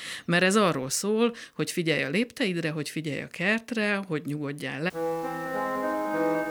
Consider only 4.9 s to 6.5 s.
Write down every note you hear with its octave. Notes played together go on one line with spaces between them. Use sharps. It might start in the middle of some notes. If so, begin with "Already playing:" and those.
E3
C4
G#3
D#4
E3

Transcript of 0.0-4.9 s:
mert ez arról szól, hogy figyelj a lépteidre, hogy figyelj a kertre, hogy nyugodjál le,